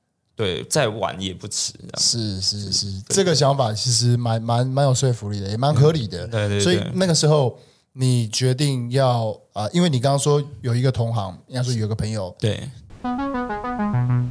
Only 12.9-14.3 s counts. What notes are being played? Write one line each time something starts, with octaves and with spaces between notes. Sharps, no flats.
B3
C#4
B3
G#3
B3
G#3
B2
B2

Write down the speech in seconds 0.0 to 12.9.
对，再晚也不迟。是是是，这个想法其实蛮蛮蛮有说服力的，也蛮合理的。对对。所以那个时候你决定要啊、呃，因为你刚刚说有一个同行，应该说有一个朋友，对，